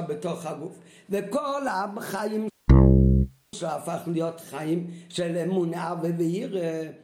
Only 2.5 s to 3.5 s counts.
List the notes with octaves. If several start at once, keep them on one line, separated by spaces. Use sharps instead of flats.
C2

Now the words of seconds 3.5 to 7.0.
שהפך להיות חיים של אמונה ויראה